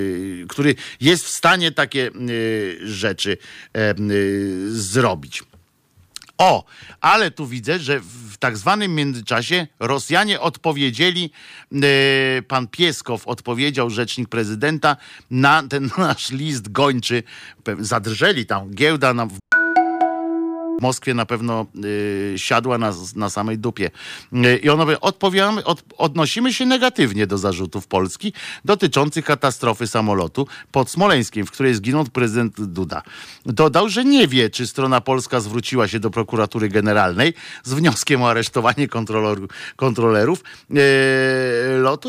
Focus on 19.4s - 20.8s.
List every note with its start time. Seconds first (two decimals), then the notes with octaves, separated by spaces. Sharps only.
19.52 E4 F#6
19.76 E4 F#5
20.00 E4 F#5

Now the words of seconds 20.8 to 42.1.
Moskwie na pewno e, siadła na, na samej dupie. E, I on mówi, odpowiadamy, od, odnosimy się negatywnie do zarzutów Polski dotyczących katastrofy samolotu pod Smoleńskiem, w której zginął prezydent Duda. Dodał, że nie wie, czy strona polska zwróciła się do prokuratury generalnej z wnioskiem o aresztowanie kontrolerów e, lotu